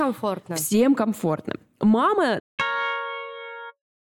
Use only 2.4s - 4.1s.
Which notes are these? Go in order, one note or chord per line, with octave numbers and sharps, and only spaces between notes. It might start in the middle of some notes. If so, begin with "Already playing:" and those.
A#4 C#5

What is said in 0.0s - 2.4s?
комфортно. Всем комфортно. Мама